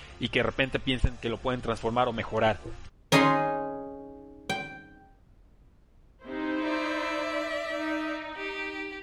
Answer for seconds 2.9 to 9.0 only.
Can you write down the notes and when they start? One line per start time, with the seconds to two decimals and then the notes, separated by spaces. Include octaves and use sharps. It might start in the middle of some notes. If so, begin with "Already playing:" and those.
3.12 C#4 D#4 G#4 F5 G#5 C6
4.49 G5
6.24 C3 D#4 E4 C5
6.64 D5 E5
7.70 D#4
8.36 G4